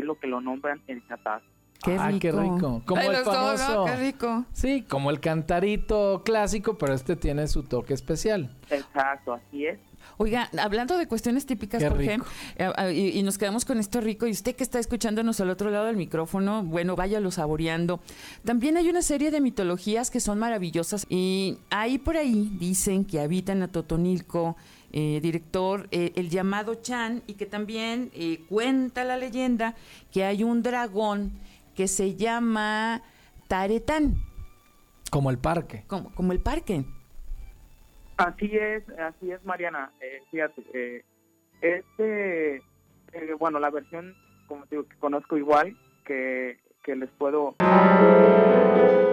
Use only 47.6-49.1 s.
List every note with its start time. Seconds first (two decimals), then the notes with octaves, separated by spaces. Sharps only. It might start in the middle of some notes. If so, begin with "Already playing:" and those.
Already playing: F3 F#3 G#3 E4 G#4 C5
47.72 G3
47.97 A3 E4 G#4 C5
48.24 A3
48.50 B3
48.75 B3 E4 G#4 C5